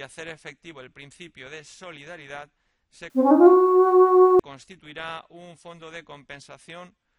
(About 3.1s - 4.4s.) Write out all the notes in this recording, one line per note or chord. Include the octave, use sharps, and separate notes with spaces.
C4
C#4
D#4
F4
F#4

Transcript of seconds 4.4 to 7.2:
constituirá un fondo de compensación